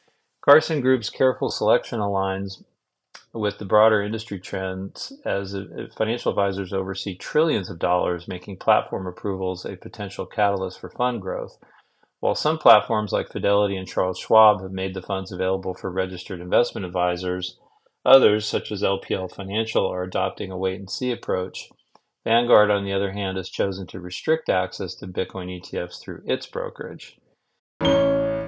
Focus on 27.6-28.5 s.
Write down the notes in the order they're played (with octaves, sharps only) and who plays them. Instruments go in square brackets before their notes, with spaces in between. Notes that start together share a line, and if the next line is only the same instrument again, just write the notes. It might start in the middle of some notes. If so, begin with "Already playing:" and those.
[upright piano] A1 C#4 G7